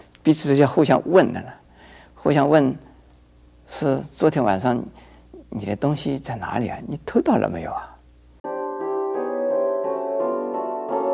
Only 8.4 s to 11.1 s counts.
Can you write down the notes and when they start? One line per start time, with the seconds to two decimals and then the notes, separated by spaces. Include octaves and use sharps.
8.44 D4 G4 C5
8.79 E4 G4 C5
9.14 B3 D#4 G#4 C#5
9.49 D4 G4 C5 E5
9.84 A3 C#4 F#4
10.19 G3 B3 D4 F4
10.54 A3 D4 F#4
10.89 A#3 C#4 F#4 A4